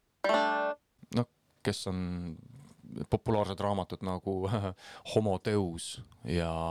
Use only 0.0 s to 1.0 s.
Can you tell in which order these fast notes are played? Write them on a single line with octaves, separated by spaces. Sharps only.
G3 A3 D4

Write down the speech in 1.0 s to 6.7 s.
noh, kes on populaarsed raamatud nagu Homo Deus ja